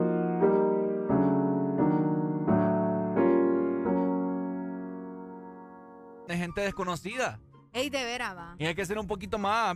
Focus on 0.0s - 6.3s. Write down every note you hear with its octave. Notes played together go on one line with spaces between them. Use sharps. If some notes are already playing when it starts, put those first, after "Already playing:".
Already playing: F3 A#3 D#4 F#4
G3 A#3 D#4 G4
C#3 F#3 A3 D4
D#3 F#3 A#3 D4
A2 F#3 A3 D4
G3 A#3 C#4 F4
F#3 A#3 C#4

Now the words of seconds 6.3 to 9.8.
de gente desconocida. Ey, de veras, va. Y hay que ser un poquito más,